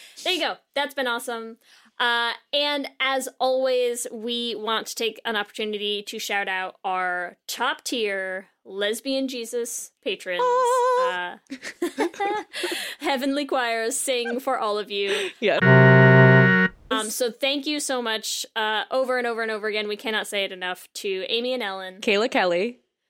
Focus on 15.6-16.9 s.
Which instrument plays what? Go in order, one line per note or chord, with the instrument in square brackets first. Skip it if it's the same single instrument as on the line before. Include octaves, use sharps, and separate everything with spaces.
[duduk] C3 [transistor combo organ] F#3 A#4